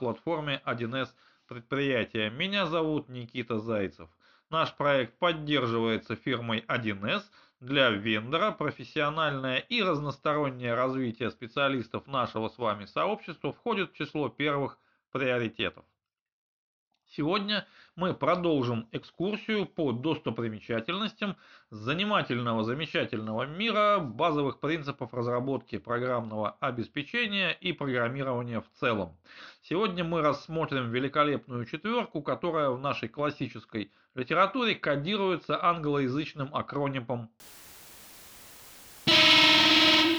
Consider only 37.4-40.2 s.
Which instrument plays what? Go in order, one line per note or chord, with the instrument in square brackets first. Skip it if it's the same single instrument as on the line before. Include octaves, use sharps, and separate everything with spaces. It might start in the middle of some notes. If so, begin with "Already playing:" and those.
[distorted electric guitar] D#4 E4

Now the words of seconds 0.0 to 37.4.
платформе 1С предприятия. Меня зовут Никита Зайцев. Наш проект поддерживается фирмой 1С– для вендора профессиональное и разностороннее развитие специалистов нашего с вами сообщества входит в число первых приоритетов. Сегодня мы продолжим экскурсию по достопримечательностям занимательного замечательного мира базовых принципов разработки программного обеспечения и программирования в целом. Сегодня мы рассмотрим великолепную четверку, которая в нашей классической литературе кодируется англоязычным акронимом